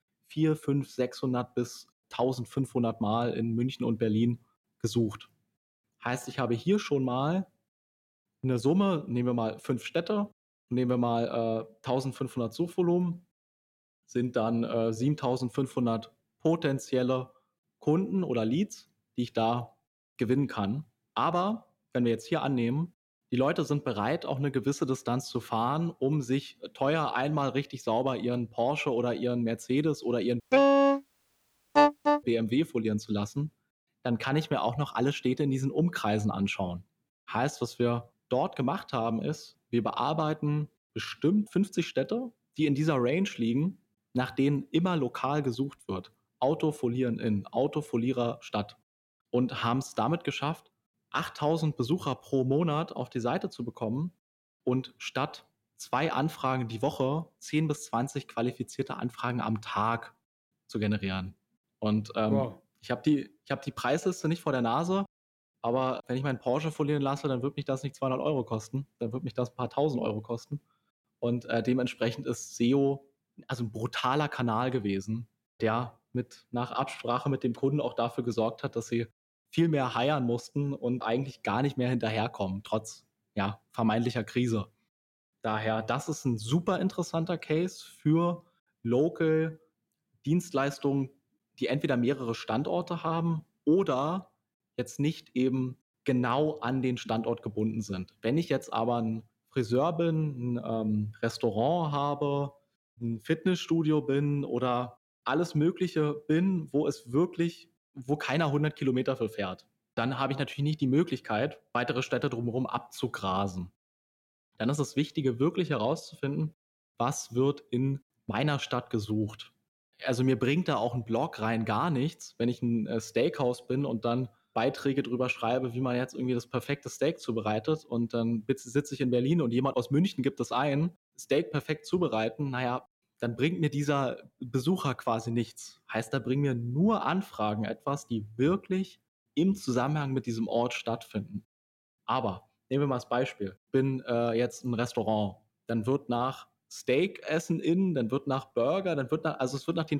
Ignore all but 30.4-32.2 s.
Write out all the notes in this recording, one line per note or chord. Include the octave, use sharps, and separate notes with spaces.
C4
C#4
D4
D4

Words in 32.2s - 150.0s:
BMW folieren zu lassen, dann kann ich mir auch noch alle Städte in diesen Umkreisen anschauen. Heißt, was wir dort gemacht haben, ist, wir bearbeiten bestimmt 50 Städte, die in dieser Range liegen, nach denen immer lokal gesucht wird. Autofolieren in, Autofolierer Stadt. Und haben es damit geschafft, 8000 Besucher pro Monat auf die Seite zu bekommen und statt zwei Anfragen die Woche 10 bis 20 qualifizierte Anfragen am Tag zu generieren. Und ähm, wow. Ich habe die, hab die Preisliste nicht vor der Nase, aber wenn ich meinen Porsche folieren lasse, dann wird mich das nicht 200 Euro kosten, dann wird mich das ein paar tausend Euro kosten. Und äh, dementsprechend ist SEO also ein brutaler Kanal gewesen, der mit nach Absprache mit dem Kunden auch dafür gesorgt hat, dass sie viel mehr heiern mussten und eigentlich gar nicht mehr hinterherkommen, trotz ja, vermeintlicher Krise. Daher, das ist ein super interessanter Case für Local Dienstleistungen, die entweder mehrere Standorte haben oder jetzt nicht eben genau an den Standort gebunden sind. Wenn ich jetzt aber ein Friseur bin, ein ähm, Restaurant habe, ein Fitnessstudio bin oder alles Mögliche bin, wo es wirklich, wo keiner 100 Kilometer für fährt, dann habe ich natürlich nicht die Möglichkeit, weitere Städte drumherum abzugrasen. Dann ist das Wichtige, wirklich herauszufinden, was wird in meiner Stadt gesucht. Also mir bringt da auch ein Blog rein gar nichts, wenn ich ein äh, Steakhouse bin und dann Beiträge drüber schreibe, wie man jetzt irgendwie das perfekte Steak zubereitet und dann sitze ich in Berlin und jemand aus München gibt es ein, Steak perfekt zubereiten, naja, dann bringt mir dieser Besucher quasi nichts. Heißt, da bringen mir nur Anfragen etwas, die wirklich im Zusammenhang mit diesem Ort stattfinden. Aber nehmen wir mal das Beispiel. Bin äh, jetzt ein Restaurant, dann wird nach Steak essen in, dann wird nach Burger, dann wird nach, also es wird nach den